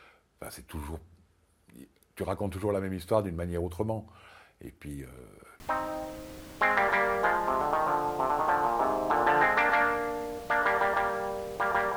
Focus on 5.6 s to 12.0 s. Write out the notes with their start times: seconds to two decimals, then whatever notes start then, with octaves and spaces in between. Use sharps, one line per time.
5.69 C4 D#4
6.61 G#3 C4
6.77 G3 A#3
6.92 G3 A#3
7.23 F3 G#3
7.47 C3
7.61 D3
7.73 D#3
7.86 D3 F3
8.19 C3
8.30 D3
8.39 D#3
8.48 D3 F3
8.64 A#2
8.79 G#2 C3
9.10 A#2 D3
9.27 D3 F3
9.41 G#3 C4
9.57 A#3 D4
9.72 A#3 D4
10.50 A#3 D4
10.65 G3 A#3
10.81 G3 A#3
10.96 G3 A#3
11.60 G3 A#3
11.75 G3 A#3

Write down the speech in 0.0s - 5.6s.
C'est toujours. Tu racontes toujours la même histoire d'une manière autrement. Et puis, euh,